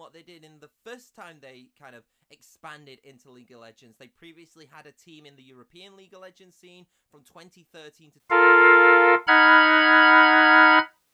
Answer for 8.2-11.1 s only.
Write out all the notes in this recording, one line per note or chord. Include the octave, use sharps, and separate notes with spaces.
F4 A4 A#4 F5
D#4 F#5 B5 F6 G#6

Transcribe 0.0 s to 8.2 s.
what they did in the first time they kind of expanded into League of Legends. They previously had a team in the European League of Legends scene from 2013 to